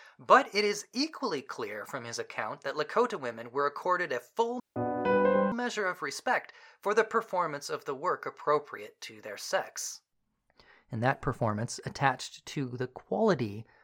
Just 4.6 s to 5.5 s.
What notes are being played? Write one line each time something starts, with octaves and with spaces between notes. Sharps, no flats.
B2 B3 D4
C2 B4
C5
G3